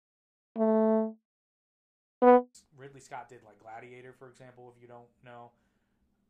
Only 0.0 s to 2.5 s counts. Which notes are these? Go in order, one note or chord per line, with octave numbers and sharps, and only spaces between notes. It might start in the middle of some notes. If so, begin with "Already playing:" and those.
A3
B3